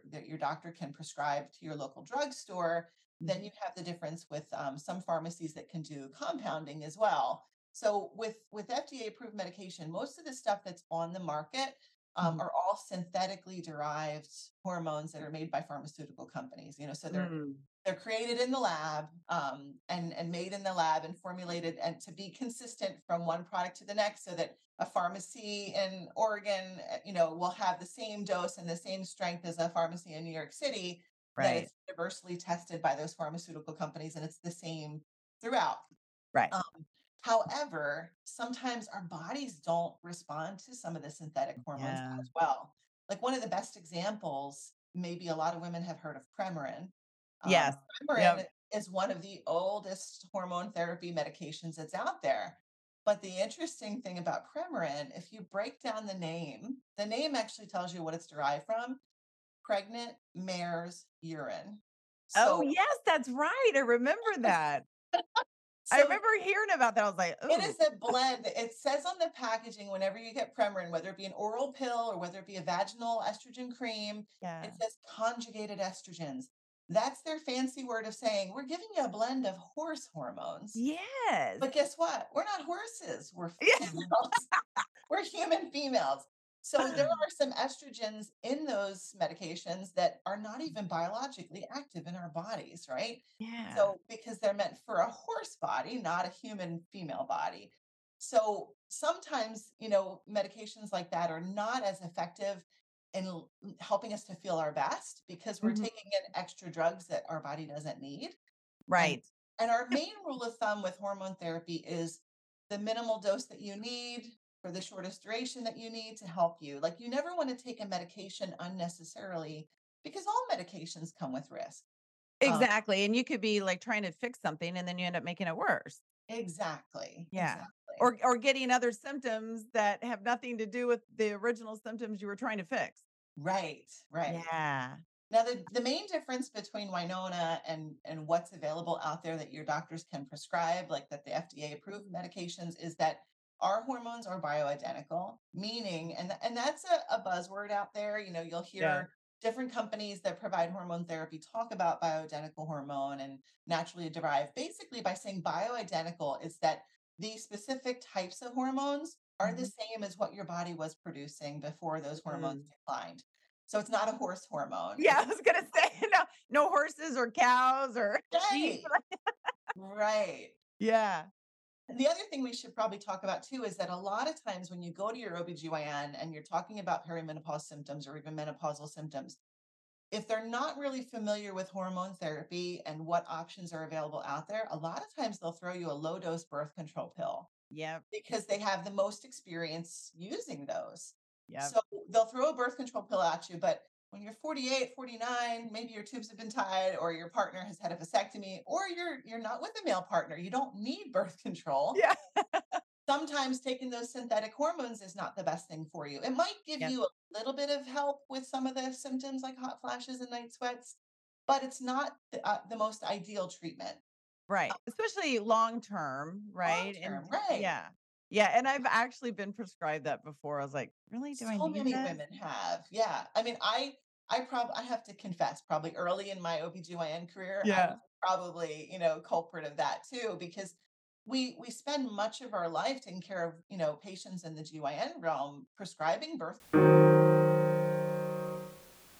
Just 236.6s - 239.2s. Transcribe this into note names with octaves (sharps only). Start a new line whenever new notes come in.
D#3 F#3 C4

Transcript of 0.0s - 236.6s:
that your doctor can prescribe to your local drugstore. Then Mhm. you have the difference with, um, some pharmacies that can do compounding as well. So, with with FDA approved medication, most of the stuff that's on the market, um, Mhm. are all synthetically derived hormones that are made by pharmaceutical companies, you know, so they're Mm. they're created in the lab, um, and and made in the lab and formulated and to be consistent from one product to the next so that a pharmacy in Oregon, eh, you know, will have the same dose and the same strength as a pharmacy in New York City, that Right. it's universally tested by those pharmaceutical companies, and it's the same throughout. Right. Um, however, sometimes our bodies don't respond to some of the synthetic hormones Yeah. as well. Like, one of the best examples, maybe a lot of women have heard of Premarin. Um, Yes. Premarin Yep. is one of the oldest hormone therapy medications that's out there. But the interesting thing about Premarin, if you break down the name, the name actually tells you what it's derived from, pregnant mare's urine. Oh, yes, that's right, I remember that. I remember hearing about that, I was like, It "Ooh." is a blend. It says on the packaging whenever you get Premarin, whether it be an oral pill or whether it be a vaginal estrogen cream, it says conjugated estrogens. That's their fancy word of saying, "We're giving you a blend of horse hormones." Yes. But guess what? We're not horses, we're Yeah. females. We're human females. So, there are some estrogens in those medications that are not even biologically active in our bodies, right? Yeah. So, because they're meant for a horse body, not a human female body. So, sometimes, you know, medications like that are not as effective in helping us to feel our best because we're Mhm. taking in extra drugs that our body doesn't need. And Right. and our main rule of thumb with hormone therapy is the minimal dose that you need for the shortest duration that you need to help you. Like, you never wanna take a medication unnecessarily because all medications come with risk. Um Exactly, and you could be, like, trying to fix something, and then you end up making it worse. Exactly, Yeah. exactly. Or or getting other symptoms that have nothing to do with the original symptoms you were trying to fix. Right, right. Yeah. Now the the main difference between Winona and and what's available out there that your doctors can prescribe, like, that the FDA approved medications, is that our hormones are bioidentical, meaning and and that's a a buzzword out there, you know, you'll Yeah. hear different companies that provide hormone therapy talk about bioidentical hormone and naturally derived basically by saying bioidentical is that the specific types of hormones are the Mhm. same as what your body was producing before those hormones Mm. declined. So it's not a horse hormone. Yeah, I was gonna say no, no horses or cows or sheep. right. Right. Yeah. The other thing we should probably talk about too is that a lot of times when you go to your OBGYN and you're talking about perimenopause symptoms or even menopausal symptoms, if they're not really familiar with hormone therapy and what options are available out there, a lot of times they'll throw you a low dose birth control pill Yeah. because they have the most experience using those. Yeah. So they'll throw a birth control pill at you, but when you're 48, 49, maybe your tubes have been tied or your partner has had a vasectomy or you're you're not with a male partner, you don't need birth control. Yeah. Sometimes taking those synthetic hormones is not the best thing for you. It might give Yep. you a little bit of help with some of the symptoms like hot flashes and night sweats, but it's not the, uh, the most ideal treatment. Right. Especially long term, right? term, and right. yeah. Yeah. And I've actually been prescribed that before. I was like, really? Do I so need many this? women have. Yeah. I mean, I I probably I have to confess, probably early in my OBGYN career, I Yeah. was probably, you know, culprit of that too, because we we spend much of our life taking care of, you know, patients in the GYN realm prescribing birth